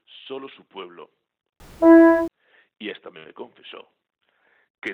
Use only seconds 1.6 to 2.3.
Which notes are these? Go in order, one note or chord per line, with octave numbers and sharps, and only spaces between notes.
E4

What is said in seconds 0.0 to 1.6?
solo su pueblo.